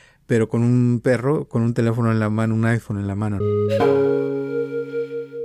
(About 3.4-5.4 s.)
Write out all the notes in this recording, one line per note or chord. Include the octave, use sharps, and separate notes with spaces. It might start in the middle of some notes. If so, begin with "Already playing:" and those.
Already playing: G#2 G#4
C#5
C#3 A#4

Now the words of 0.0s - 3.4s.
pero con un perro, con un teléfono en la mano, un iPhone en la mano,